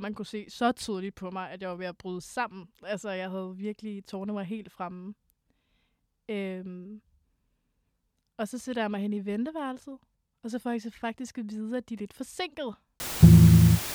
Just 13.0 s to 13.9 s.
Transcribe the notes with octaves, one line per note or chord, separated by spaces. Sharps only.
E2 A2 E3 F3